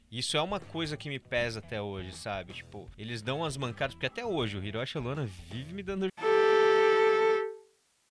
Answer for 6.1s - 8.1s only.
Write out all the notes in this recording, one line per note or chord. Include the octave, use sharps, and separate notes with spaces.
G4 A4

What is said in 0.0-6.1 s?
Isso é uma coisa que me pesa até hoje, sabe? Tipo, eles dão umas mancadas, porque até hoje o Hiroshi Lona vive me dando dor